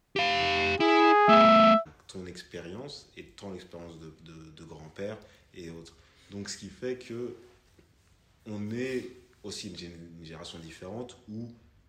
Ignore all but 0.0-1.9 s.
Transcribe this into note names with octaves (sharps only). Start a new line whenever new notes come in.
G4 F5
E4 G#4
A3 B3 E5